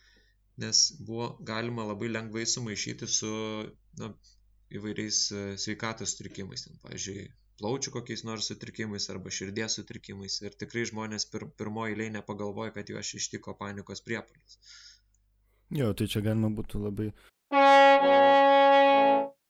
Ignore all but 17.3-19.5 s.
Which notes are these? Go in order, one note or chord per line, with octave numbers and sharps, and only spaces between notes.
C#4
C#3 F#3 B3 C#4
C#3 E3 A3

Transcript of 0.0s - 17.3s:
nes buvo galima labai lengvai sumaišyti su na, įvairiais e, sveikatos sutrikimais, ten, pavyzdžiui, plaučių kokiais nors sutrikimais arba širdies sutrikimais ir tikrai žmonės pir, pirmoji eilė nepagalvoja, kad juos ištiko panikos priepolis. Jo, tai čia galima būtų labai,